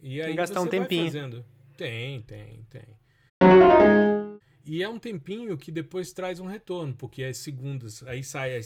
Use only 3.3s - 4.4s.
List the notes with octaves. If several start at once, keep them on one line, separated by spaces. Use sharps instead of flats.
F#3
F#4
F4
D#4
G#3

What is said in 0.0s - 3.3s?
Né? E aí tem gastar um tempinho. Fazendo. Tem, tem, tem.